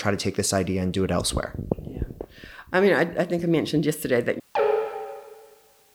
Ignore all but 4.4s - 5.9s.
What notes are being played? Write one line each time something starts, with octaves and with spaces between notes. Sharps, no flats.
G#4 A4 C#5 G5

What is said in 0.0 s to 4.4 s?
try to take this idea and do it elsewhere? Yeah. I mean, I, I think I mentioned yesterday that,